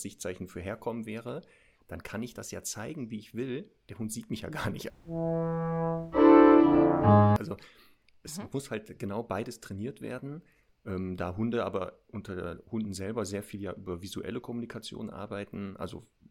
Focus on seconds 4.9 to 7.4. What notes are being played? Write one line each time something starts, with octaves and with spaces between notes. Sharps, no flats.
E3
D4 E4 F#4 A4 C5
F2 D3
G#2 G#3